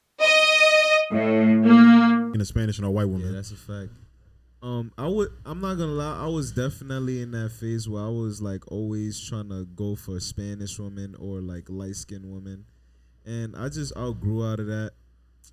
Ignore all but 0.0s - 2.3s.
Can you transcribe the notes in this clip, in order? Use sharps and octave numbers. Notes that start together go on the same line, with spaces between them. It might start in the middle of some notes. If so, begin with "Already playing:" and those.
D#5
A2
A#3